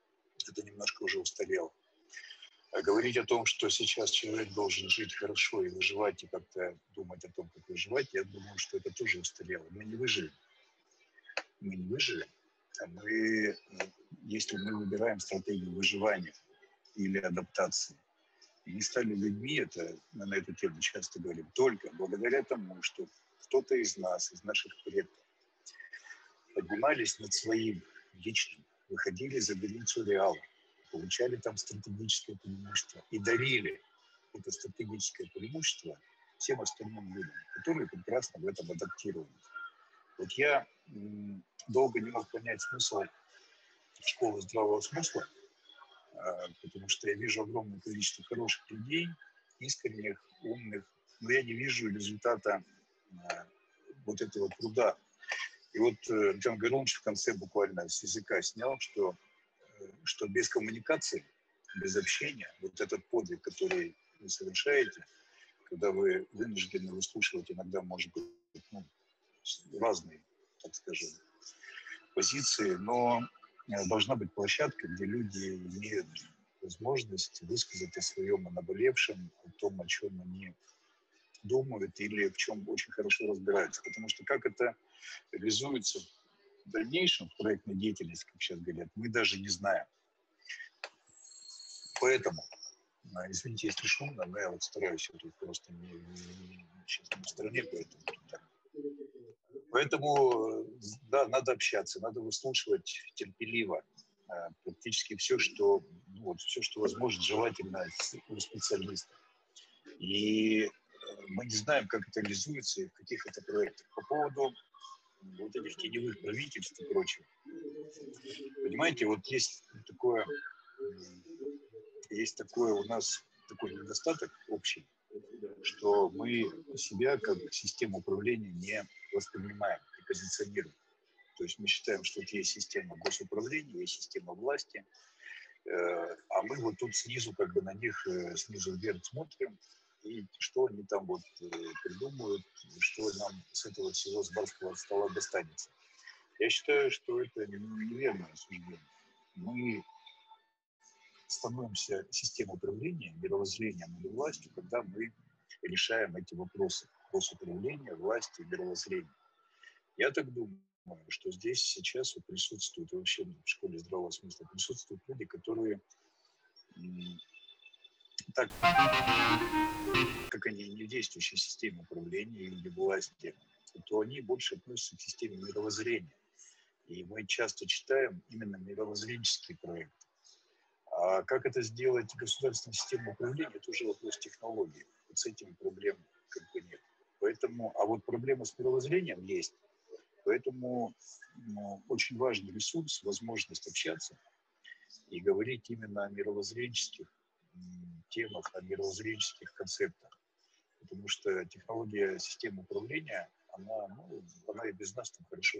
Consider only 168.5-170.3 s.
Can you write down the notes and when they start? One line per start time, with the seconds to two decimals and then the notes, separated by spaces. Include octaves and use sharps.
168.63 F3 F5
168.75 G5
168.79 C#3
168.85 D#5
168.93 C3
169.07 A#2 C4
169.19 C#4
169.29 D#4
169.40 F4
169.51 D#4
169.87 G4
169.94 C3 F4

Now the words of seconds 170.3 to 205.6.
как они не в действующей системе управления или власти, то они больше относятся к системе мировоззрения. И мы часто читаем именно мировоззренческие проекты. А как это сделать государственной системой управления, это уже вопрос технологии. Вот с этим проблем как бы нет. Поэтому, а вот проблема с мировоззрением есть. Поэтому ну, очень важный ресурс, возможность общаться и говорить именно о мировоззренческих темах, о мировоззренческих концептах. Потому что технология системы управления, она, ну, она и без нас там хорошо